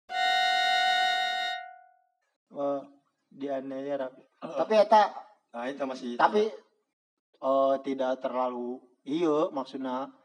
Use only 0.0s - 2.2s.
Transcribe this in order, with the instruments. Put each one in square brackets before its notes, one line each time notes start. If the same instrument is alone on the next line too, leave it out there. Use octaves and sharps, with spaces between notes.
[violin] F5 A#6 [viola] F#5